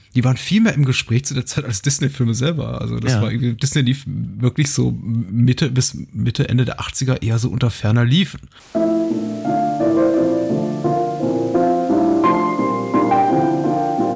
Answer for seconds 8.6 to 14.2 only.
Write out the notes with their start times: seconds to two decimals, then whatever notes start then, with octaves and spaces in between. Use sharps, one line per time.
8.75 F3 A3 E4 E5
9.10 A#2 A3 D4
9.44 D3 A3 D4 F4 F5
9.79 A2 E3 A#3 F4 D5
9.97 C5
10.14 A#2 F3 C4 E4 D5
10.49 D3 F3 A3
10.84 D3 F3 A#3 F4
11.19 A#2 F3 C4 E4
11.54 F3 C4 F4
11.89 A2 G3 D4 F4
12.24 F3 A3 D4 C6
12.58 A#2 G3 C4
12.94 A#2 G3 D4 F4 C6
13.11 G5
13.28 D3 F3 C4 E4
13.64 F3 A#3 D4 F4
13.98 A#2 G3 C4 F4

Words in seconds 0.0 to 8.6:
die waren viel mehr im Gespräch zu der Zeit als Disney-Filme selber. Also das Ja. war irgendwie, Disney lief wirklich so Mitte bis Mitte, Ende der 80er eher so unter ferner liefen.